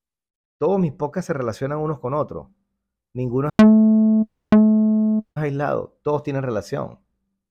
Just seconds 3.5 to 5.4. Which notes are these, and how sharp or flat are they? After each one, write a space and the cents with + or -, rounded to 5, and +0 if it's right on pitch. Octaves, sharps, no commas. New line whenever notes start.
A3 -15
A3 -30